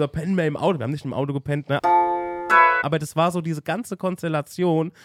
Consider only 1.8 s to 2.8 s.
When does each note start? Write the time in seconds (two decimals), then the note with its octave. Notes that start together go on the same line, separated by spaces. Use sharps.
1.84 F3
2.50 B4 C#5 E5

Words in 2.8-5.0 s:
aber das war so diese ganze Konstellation.